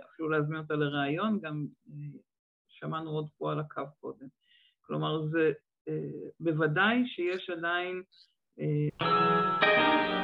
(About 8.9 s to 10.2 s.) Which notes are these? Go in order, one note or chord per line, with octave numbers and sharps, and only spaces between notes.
E3 F#3 G#4 E6
G#4 D#5 G5 G#5
A#3 D4 D#4 G4 A#4
F#3 G4